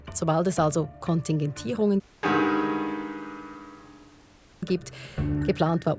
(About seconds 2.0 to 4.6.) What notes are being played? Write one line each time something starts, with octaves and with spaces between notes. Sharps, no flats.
G2 D3 D#3 G3 G#3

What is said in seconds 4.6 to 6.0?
gibt, geplant war